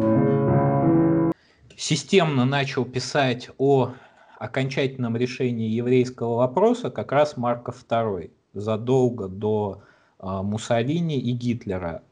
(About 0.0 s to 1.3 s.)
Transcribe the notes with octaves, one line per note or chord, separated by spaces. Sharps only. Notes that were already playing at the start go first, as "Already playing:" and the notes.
Already playing: A2 C#4
C#3
C#2
E3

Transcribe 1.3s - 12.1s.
системно начал писать о окончательном решении еврейского вопроса как раз Марков II, задолго до Муссолини и Гитлера.